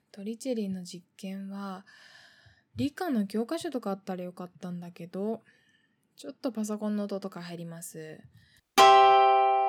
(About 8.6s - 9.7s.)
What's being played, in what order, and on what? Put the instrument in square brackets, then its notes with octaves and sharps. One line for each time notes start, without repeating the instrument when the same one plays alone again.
[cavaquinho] G4 C5 E5